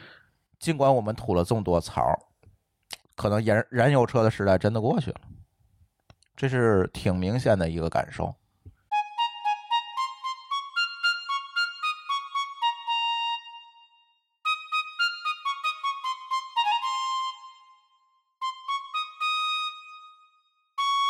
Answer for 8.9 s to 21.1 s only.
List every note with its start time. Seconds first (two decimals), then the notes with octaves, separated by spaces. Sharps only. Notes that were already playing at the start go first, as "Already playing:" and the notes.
8.91 G#5
9.18 A#5
9.44 G#5
9.70 A#5
9.97 C6
10.23 C6
10.51 C#6
10.76 F6
11.03 F6
11.28 C#6
11.56 F6
11.82 D#6
12.09 C#6
12.34 C#6
12.61 A#5
12.87 A#5
14.45 D#6
14.72 D#6
14.99 F6
15.25 D#6
15.45 C#6
15.63 D#6
15.83 C#6
16.04 C6
16.30 C6
16.56 A#5
16.65 G#5
16.71 A#5
16.82 C6
18.41 C6
18.68 C#6
18.93 D#6
19.20 D#6
20.78 C#6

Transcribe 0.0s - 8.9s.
尽管我们吐了这么多槽，可能燃燃油车的时代真的过去了，这是挺明显的一个感受。